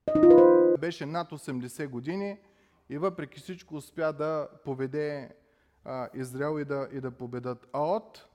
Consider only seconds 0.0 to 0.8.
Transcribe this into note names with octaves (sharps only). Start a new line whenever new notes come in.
D#5
D#4
F4
B4
C5